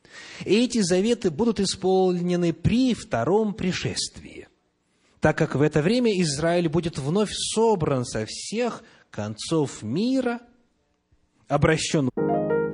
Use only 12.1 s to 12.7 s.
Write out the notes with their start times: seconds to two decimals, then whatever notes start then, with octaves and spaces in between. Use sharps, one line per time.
12.17 F2 D#3 G#3 A#4
12.29 F5
12.34 D#5
12.50 A#4